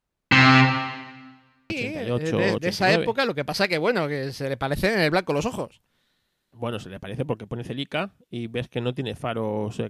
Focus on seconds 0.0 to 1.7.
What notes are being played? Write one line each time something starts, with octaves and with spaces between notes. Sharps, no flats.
C3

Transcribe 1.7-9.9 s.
Sí, 88, de, de esa 89. época, lo que pasa que, bueno, que se le parecen en el blanco los ojos. Bueno, se le parece porque pone Celica y ves que no tiene faros, o sea,